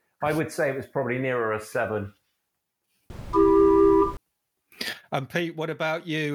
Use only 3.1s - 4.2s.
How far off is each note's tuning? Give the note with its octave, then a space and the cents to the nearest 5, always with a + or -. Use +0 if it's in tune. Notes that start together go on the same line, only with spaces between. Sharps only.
E4 +0 G4 +20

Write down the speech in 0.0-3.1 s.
I would say it was probably nearer a seven.